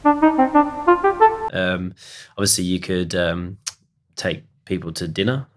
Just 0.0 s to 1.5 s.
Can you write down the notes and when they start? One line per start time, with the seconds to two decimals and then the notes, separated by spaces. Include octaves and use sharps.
0.05 D4
0.22 D#4
0.38 C4
0.55 D4
0.88 F4
1.04 G4
1.21 A4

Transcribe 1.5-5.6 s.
Um, obviously, you could um, take people to dinner.